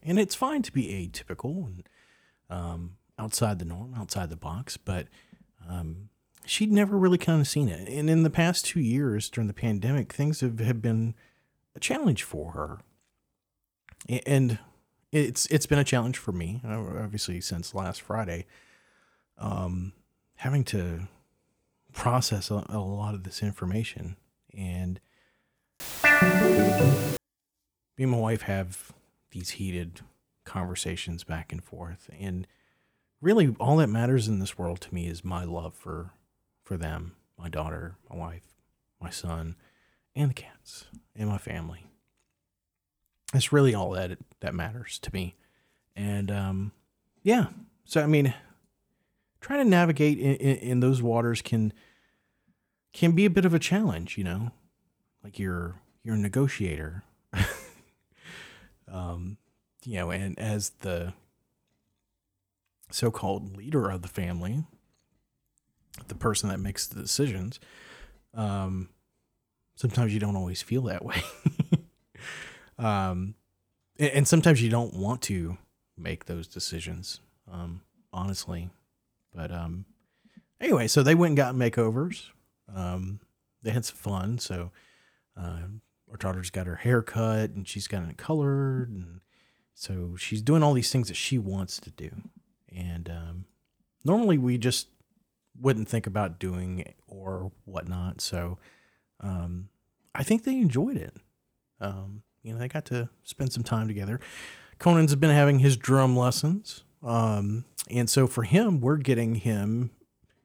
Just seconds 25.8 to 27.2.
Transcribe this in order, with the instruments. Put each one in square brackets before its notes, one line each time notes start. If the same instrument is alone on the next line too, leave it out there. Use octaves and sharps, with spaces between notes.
[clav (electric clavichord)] D4 E5 A5
[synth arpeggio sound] F#3
A3 F#4
G#2 F#5
C#3 B4 E7